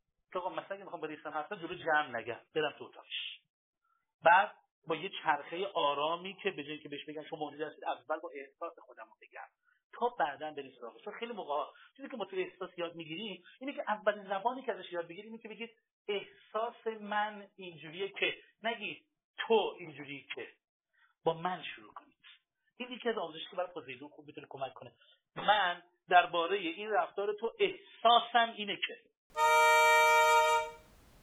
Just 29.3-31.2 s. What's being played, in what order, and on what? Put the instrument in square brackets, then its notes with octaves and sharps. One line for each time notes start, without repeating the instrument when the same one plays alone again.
[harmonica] A#4 D#5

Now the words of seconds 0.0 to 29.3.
که آقا مثلا می‌خوام با حرف جلو جمع نگم برم تو اتاقش. بعد با یه چرخه آرامی که به که بهش بگن شما موجود هستید اول با احساس خودم رو بگم. تا بعدا بریم سراغش. چون خیلی موقع چیزی که ما تو احساس یاد می‌گیریم اینه که اولین زبانی که ازش یاد بگیریم اینه که بگید احساس من اینجوریه که. نگید تو اینجوری که. با من شروع کنید. این یکی از آموزشی که برای پوزیدون خوب می‌تونه کمک کنه. من درباره این رفتار تو احساسم اینه که.